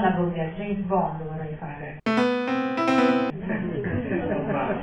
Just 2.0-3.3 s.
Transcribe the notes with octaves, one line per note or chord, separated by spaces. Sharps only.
A3
B3
C4
E4
C4
B3
B3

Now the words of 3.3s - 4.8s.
Insomma,